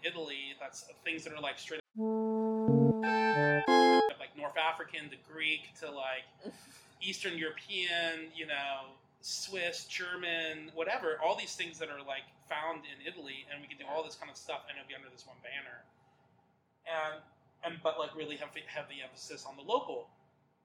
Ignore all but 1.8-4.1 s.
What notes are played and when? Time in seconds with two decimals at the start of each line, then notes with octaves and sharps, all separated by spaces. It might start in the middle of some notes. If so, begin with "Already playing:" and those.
1.96 A3
2.68 C#3 A#3
3.03 A4 G5 A5
3.34 D3
3.68 C4 F4 A4 G#5 C6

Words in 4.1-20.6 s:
up like North African to Greek to like Eastern European, you know, Swiss, German, whatever. All these things that are like found in Italy, and we can do all this kind of stuff, and it'll be under this one banner. And and but like really have have the emphasis on the local.